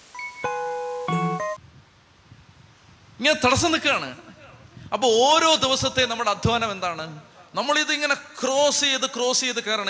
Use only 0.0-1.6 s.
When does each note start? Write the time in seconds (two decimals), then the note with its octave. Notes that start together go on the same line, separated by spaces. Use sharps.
0.15 B5 C#7
0.44 B4 G#5 C6
1.08 E3 F3 A4 F#5 C#6
1.40 D#5 C6